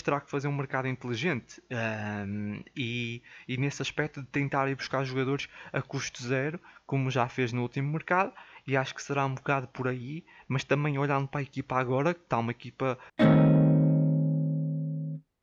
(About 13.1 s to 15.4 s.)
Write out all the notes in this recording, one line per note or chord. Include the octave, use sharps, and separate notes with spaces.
D#3 G3 A3 C4 C#4 D#4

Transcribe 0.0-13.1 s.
terá que fazer um mercado inteligente uh, e, e, nesse aspecto de tentar ir buscar jogadores a custo zero, como já fez no último mercado, e acho que será um bocado por aí, mas também olhando para a equipa agora, que está uma equipa